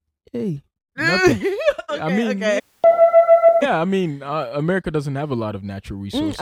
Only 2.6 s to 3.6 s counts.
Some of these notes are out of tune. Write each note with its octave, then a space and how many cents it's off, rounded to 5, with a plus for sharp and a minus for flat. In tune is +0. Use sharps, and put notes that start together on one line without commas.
E5 +25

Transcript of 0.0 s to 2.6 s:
Hey, Nothing. I Okay, mean, okay.